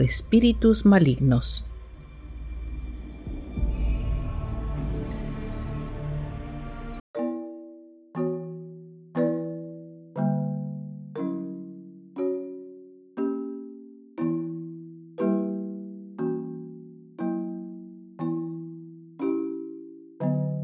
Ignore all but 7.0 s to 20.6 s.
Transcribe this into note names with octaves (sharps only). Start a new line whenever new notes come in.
B3 E4 A#4 D5
E3 B3 F#4 C#5
E3 B3 E4 B4 D5
D3 G3 A#3
F#3 C#4 E4 A#4
C#4 F#4 C#5
A#3 C#4 G4
E3 B3 E4
G3 A#3 E4 G4 B4
E3 A#3 C#4 F#4
F#3 A#3 E4
E3 B3 E4
C#4 E4 G4
D3 F#3 B3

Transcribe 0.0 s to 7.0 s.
espíritus malignos.